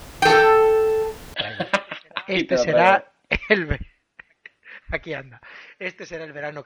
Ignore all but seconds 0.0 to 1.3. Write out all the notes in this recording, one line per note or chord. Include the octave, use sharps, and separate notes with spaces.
A4 G5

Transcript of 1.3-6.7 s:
traigo. Este será el aquí anda. Este será el verano